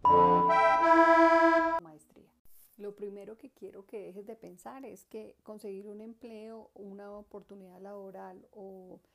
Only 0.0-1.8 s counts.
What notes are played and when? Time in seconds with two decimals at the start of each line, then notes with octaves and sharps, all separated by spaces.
0.05 F2 D3 B5
0.49 E5 G5
0.81 E4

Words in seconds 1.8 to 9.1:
maestría. Lo primero que quiero que dejes de pensar es que conseguir un empleo, una oportunidad laboral o